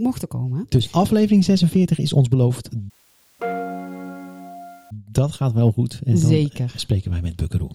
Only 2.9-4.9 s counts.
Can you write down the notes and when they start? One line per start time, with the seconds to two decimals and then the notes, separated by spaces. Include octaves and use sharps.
3.42 F#3 C#4 A#4 F5